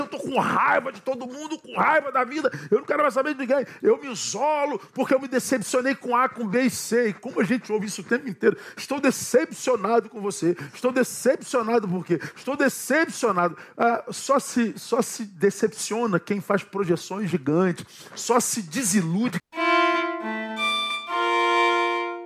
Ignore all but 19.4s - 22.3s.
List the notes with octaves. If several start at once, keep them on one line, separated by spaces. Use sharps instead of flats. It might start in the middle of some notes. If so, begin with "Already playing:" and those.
E4 F4
A3
D6
F4 A#4